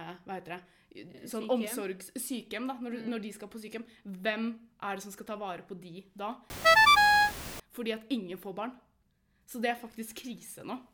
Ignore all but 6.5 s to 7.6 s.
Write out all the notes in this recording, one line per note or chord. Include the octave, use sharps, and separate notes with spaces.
E5
A5
D6
G#5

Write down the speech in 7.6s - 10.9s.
Fordi at ingen får barn. Så det er faktisk krise nå.